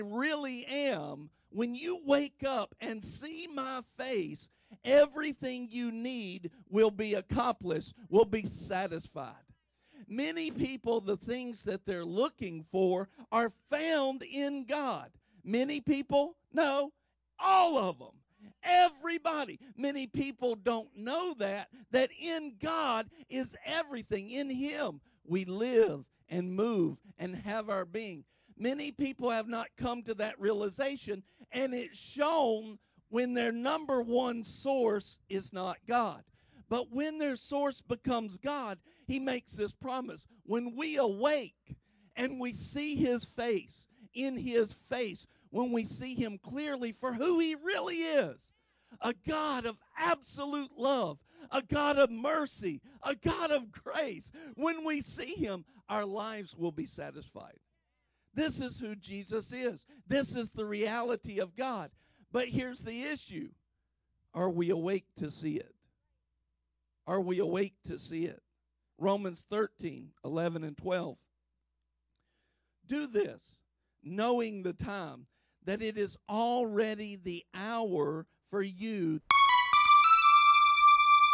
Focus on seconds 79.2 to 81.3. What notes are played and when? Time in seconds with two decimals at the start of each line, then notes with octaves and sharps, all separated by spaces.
79.31 C#6
79.49 B5
79.73 D6
79.85 D6
80.04 E6
80.22 D6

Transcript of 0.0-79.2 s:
really am, when you wake up and see my face, everything you need will be accomplished, will be satisfied. Many people, the things that they're looking for are found in God. Many people, no, all of them. Everybody. Many people don't know that, that in God is everything. In Him we live and move and have our being. Many people have not come to that realization, and it's shown when their number one source is not God. But when their source becomes God, He makes this promise. When we awake and we see His face, in His face, when we see Him clearly for who He really is a God of absolute love, a God of mercy, a God of grace. When we see Him, our lives will be satisfied. This is who Jesus is. This is the reality of God. But here's the issue Are we awake to see it? Are we awake to see it? Romans 13, 11, and 12. Do this, knowing the time, that it is already the hour for you